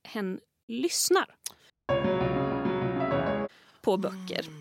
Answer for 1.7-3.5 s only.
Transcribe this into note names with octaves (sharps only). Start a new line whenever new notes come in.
C#2 C#5
F#3
C#2
C#3
C#2
F#3
C#2
C#3 E5
E2 C#5
G#3 C#5